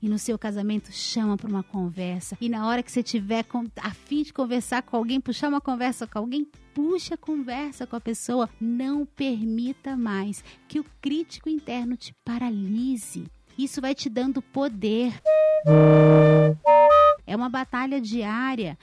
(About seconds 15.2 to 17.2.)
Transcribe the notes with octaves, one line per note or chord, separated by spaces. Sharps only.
D#5
D#3 D5
D5 A#5
D#6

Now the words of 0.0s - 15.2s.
E no seu casamento chama para uma conversa. E na hora que você tiver a fim de conversar com alguém, puxar uma conversa com alguém, puxa a conversa com a pessoa. Não permita mais que o crítico interno te paralise. Isso vai te dando poder.